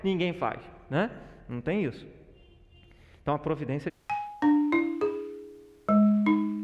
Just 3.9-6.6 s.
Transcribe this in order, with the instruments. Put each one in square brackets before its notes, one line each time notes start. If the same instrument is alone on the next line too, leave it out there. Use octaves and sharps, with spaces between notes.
[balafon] G#5
D4
E4
G#4
G#3
D#4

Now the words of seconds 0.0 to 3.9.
ninguém faz, né? Não tem isso. Então a providência